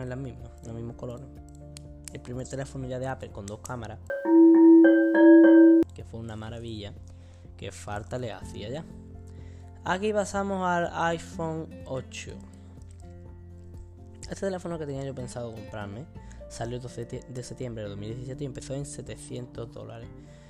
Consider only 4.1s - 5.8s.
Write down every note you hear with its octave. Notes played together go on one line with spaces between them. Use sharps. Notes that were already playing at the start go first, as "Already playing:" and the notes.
Already playing: C#5
E4
E4
C#5
E4 D5
E4 C#5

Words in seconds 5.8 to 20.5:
que fue una maravilla que falta le hacía ya. Aquí pasamos al iPhone 8. Este teléfono que tenía yo pensado comprarme salió el 12 de septiembre de 2017 y empezó en 700 dólares.